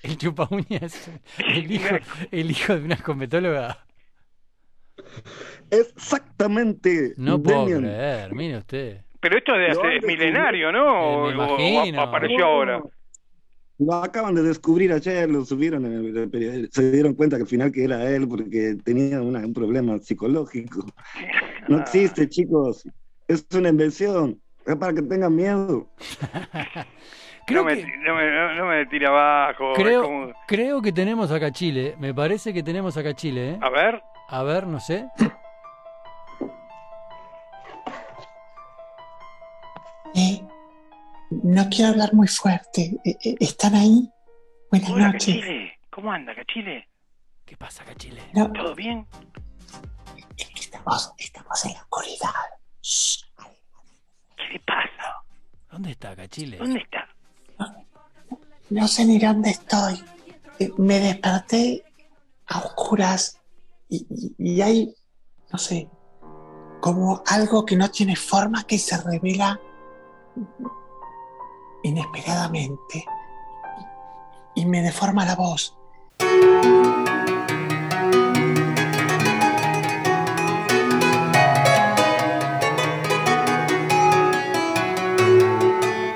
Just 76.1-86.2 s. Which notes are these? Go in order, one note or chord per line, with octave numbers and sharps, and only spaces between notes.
F#3 F#4 A4
F#3
B3
D#4
F#3
F#3
D#3
D#3
F#3
B3
D#3
D#3
D#3 G#4
G#4
D#3
F#4 A4
A3
G#4 B4
D#4 G#4
G#4
D#3
G#4
D#3
G#4
E3 F#4
E3
G#4
G#3
B3 F#4 A4
E3
G#4 B4
E3
C#3 D#5 F#5
C#3
C#5 E5
G#3
D#4 B4 D#5
C#3
C#3
D#3 A4 C#5
B4 D#5
D#3
G#3
G#4 B4
B3 F#4 A4
D#3 G#4
D#3 F#4
F#3 G#4
F#3
C#4
E4
F#3
F#3
A2 F#4
A2
F#3
A3 G#4